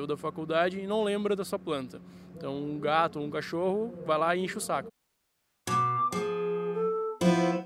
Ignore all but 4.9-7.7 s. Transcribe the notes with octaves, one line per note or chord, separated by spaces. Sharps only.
B2 D6
F3 G#4
A4
F3 B3 E4 C5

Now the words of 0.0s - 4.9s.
ou da faculdade e não lembra da sua planta. Então, um gato ou um cachorro vai lá e enche o saco.